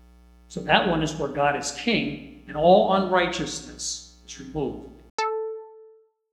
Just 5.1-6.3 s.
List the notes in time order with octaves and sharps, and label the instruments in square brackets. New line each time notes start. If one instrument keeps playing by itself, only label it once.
[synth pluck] A4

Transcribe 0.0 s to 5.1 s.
So that one is where God is king and all unrighteousness is removed.